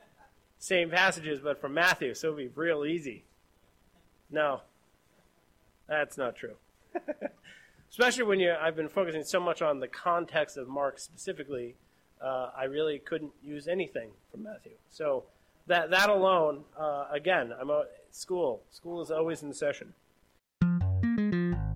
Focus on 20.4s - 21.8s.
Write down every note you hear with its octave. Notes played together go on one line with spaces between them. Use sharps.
F3
F#2
A#3
G#3
F3
G#1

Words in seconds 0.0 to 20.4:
Same passages, but from Matthew, so it'd be real easy. No, that's not true. Especially when you, I've been focusing so much on the context of Mark specifically, uh, I really couldn't use anything from Matthew. So that that alone, uh, again, I'm at school. School is always in session.